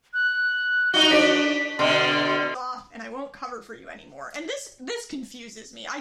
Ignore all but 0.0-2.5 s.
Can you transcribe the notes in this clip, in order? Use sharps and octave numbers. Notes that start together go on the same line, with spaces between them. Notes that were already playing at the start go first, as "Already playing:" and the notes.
F#6
D#4 F#4 G7
D4 D5 B6
B2 D3 C6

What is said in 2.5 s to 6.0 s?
off and I won't cover for you anymore. And this this confuses me. I